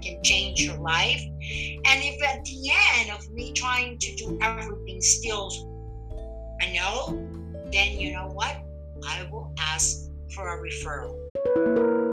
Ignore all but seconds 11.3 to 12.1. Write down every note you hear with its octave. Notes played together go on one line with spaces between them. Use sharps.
C#5
B4
E4
A#3
A#4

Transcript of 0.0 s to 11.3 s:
can change your life. And if at the end of me trying to do everything still I know, then you know what? I will ask for a referral.